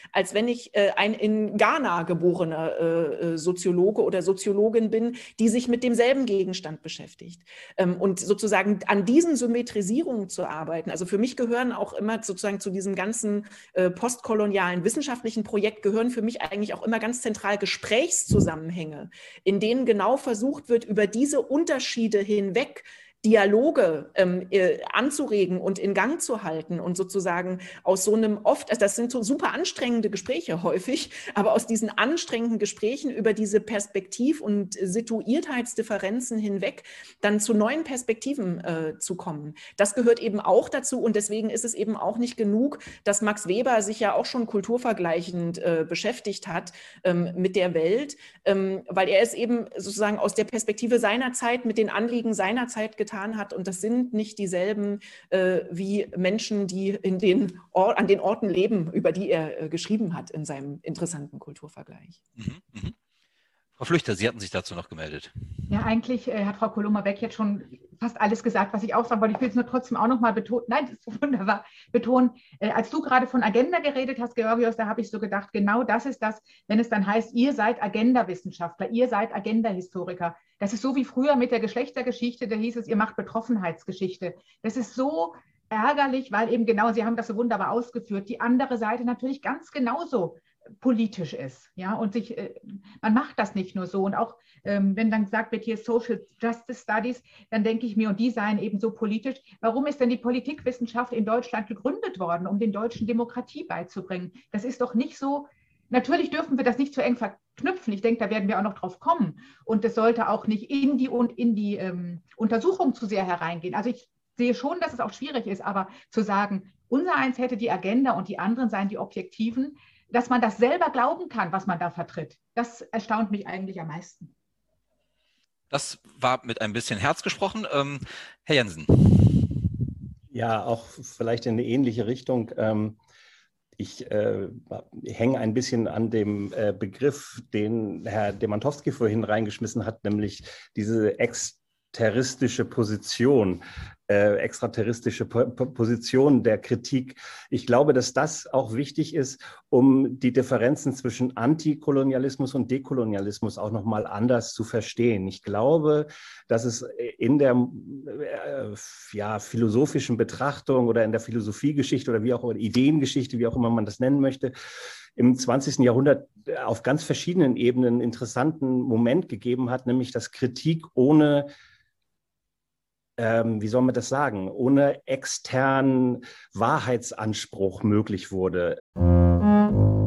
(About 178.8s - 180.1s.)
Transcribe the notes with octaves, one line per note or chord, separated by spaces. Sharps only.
F2
G#3
G#1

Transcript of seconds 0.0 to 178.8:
als wenn ich ein in Ghana geborener Soziologe oder Soziologin bin, die sich mit demselben Gegenstand beschäftigt. Ähm, und sozusagen an diesen Symmetrisierungen zu arbeiten, arbeiten. Also für mich gehören auch immer sozusagen zu diesem ganzen äh, postkolonialen wissenschaftlichen Projekt gehören für mich eigentlich auch immer ganz zentral Gesprächszusammenhänge, in denen genau versucht wird, über diese Unterschiede hinweg Dialoge ähm, äh, anzuregen und in Gang zu halten und sozusagen aus so einem oft, also das sind so super anstrengende Gespräche häufig, aber aus diesen anstrengenden Gesprächen über diese Perspektiv- und Situiertheitsdifferenzen hinweg dann zu neuen Perspektiven äh, zu kommen. Das gehört eben auch dazu und deswegen ist es eben auch nicht genug, dass Max Weber sich ja auch schon kulturvergleichend äh, beschäftigt hat ähm, mit der Welt, ähm, weil er es eben sozusagen aus der Perspektive seiner Zeit mit den Anliegen seiner Zeit getan getan hat. Und das sind nicht dieselben äh, wie Menschen, die in den Or an den Orten leben, über die er äh, geschrieben hat in seinem interessanten Kulturvergleich. Mhm, mh. Frau Flüchter, Sie hatten sich dazu noch gemeldet. Ja, eigentlich äh, hat Frau Koloma-Beck jetzt schon fast alles gesagt, was ich auch sagen wollte. Ich will es nur trotzdem auch noch mal betonen. Nein, das ist wunderbar. Betonen, äh, als du gerade von Agenda geredet hast, Georgios, da habe ich so gedacht, genau das ist das, wenn es dann heißt, ihr seid Agenda-Wissenschaftler, ihr seid Agenda-Historiker. Das ist so wie früher mit der Geschlechtergeschichte, da hieß es, ihr macht Betroffenheitsgeschichte. Das ist so ärgerlich, weil eben genau, Sie haben das so wunderbar ausgeführt, die andere Seite natürlich ganz genauso politisch ist. Ja, und sich, äh, man macht das nicht nur so. Und auch ähm, wenn dann gesagt wird, hier Social Justice Studies, dann denke ich mir, und die seien eben so politisch. Warum ist denn die Politikwissenschaft in Deutschland gegründet worden, um den Deutschen Demokratie beizubringen? Das ist doch nicht so. Natürlich dürfen wir das nicht zu eng verknüpfen. Ich denke, da werden wir auch noch drauf kommen. Und es sollte auch nicht in die und in die ähm, Untersuchung zu sehr hereingehen. Also ich sehe schon, dass es auch schwierig ist, aber zu sagen, unser eins hätte die Agenda und die anderen seien die Objektiven, dass man das selber glauben kann, was man da vertritt, das erstaunt mich eigentlich am meisten. Das war mit ein bisschen Herz gesprochen. Ähm, Herr Jensen. Ja, auch vielleicht in eine ähnliche Richtung. Ähm, ich äh, hänge ein bisschen an dem äh, Begriff, den Herr Demantowski vorhin reingeschmissen hat, nämlich diese exterristische Position äh, extraterrestrische po Position der Kritik. Ich glaube, dass das auch wichtig ist, um die Differenzen zwischen Antikolonialismus und Dekolonialismus auch noch mal anders zu verstehen. Ich glaube, dass es in der äh, ja, philosophischen Betrachtung oder in der Philosophiegeschichte oder wie auch immer, Ideengeschichte, wie auch immer man das nennen möchte, im 20. Jahrhundert auf ganz verschiedenen Ebenen einen interessanten Moment gegeben hat, nämlich dass Kritik ohne ähm, wie soll man das sagen, ohne externen Wahrheitsanspruch möglich wurde.